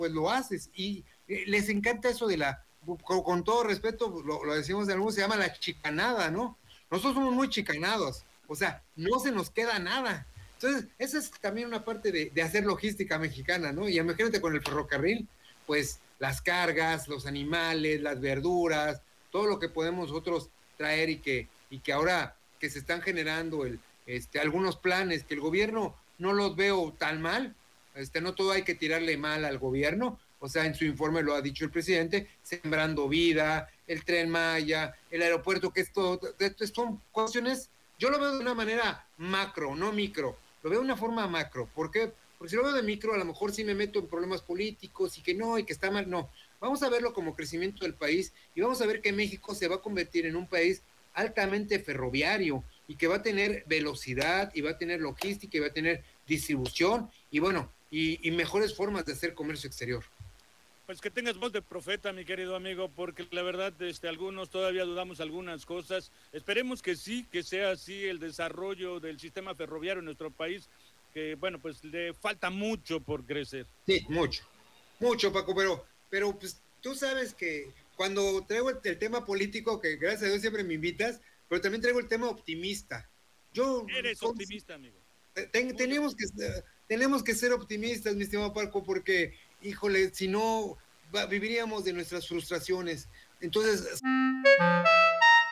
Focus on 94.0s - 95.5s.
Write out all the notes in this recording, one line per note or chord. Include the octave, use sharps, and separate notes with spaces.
C4
C#5
F3
E5
A#5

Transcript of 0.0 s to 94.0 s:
pues lo haces. Y eh, les encanta eso de la, con, todo respeto, lo, decimos de algún, se llama la chicanada, ¿no? Nosotros somos muy chicanados, o sea, no se nos queda nada. Entonces, esa es también una parte de, hacer logística mexicana, ¿no? Y imagínate con el ferrocarril, pues las cargas, los animales, las verduras, todo lo que podemos nosotros traer y que, y que ahora que se están generando el, este, algunos planes que el gobierno no los veo tan mal, este, no todo hay que tirarle mal al gobierno, o sea, en su informe lo ha dicho el presidente, sembrando vida, el tren Maya, el aeropuerto, que esto, son cuestiones, yo lo veo de una manera macro, no micro, lo veo de una forma macro, ¿por qué? Porque si lo veo de micro, a lo mejor sí me meto en problemas políticos y que no, y que está mal, no. Vamos a verlo como crecimiento del país y vamos a ver que México se va a convertir en un país altamente ferroviario y que va a tener velocidad y va a tener logística y va a tener distribución y bueno, y, mejores formas de hacer comercio exterior. Pues que tengas voz de profeta, mi querido amigo, porque la verdad, este, algunos todavía dudamos algunas cosas. Esperemos que sí, que sea así el desarrollo del sistema ferroviario en nuestro país, que bueno, pues le falta mucho por crecer. Sí, mucho, mucho, Paco, pero, pero pues tú sabes que cuando traigo el, tema político, que gracias a Dios siempre me invitas, pero también traigo el tema optimista. Yo, Eres optimista, amigo. tenemos, que, tenemos que ser optimistas, mi estimado Parco, porque, híjole, si no, viviríamos de nuestras frustraciones. Entonces,